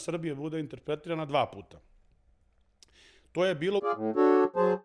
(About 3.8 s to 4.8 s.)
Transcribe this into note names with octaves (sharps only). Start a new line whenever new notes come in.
F4 G#4 D5
A2
D4 F#4 A4 C#5
F#3 G#4 C5 A5